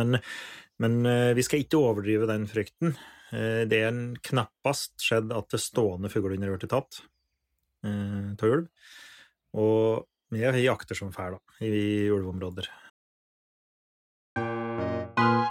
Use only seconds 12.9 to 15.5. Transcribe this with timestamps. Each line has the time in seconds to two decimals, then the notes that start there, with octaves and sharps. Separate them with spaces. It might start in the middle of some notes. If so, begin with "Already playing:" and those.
14.36 A#2 G5
14.78 F#2 D#5
15.17 A#2 B4 G#5 C6 D#6 F6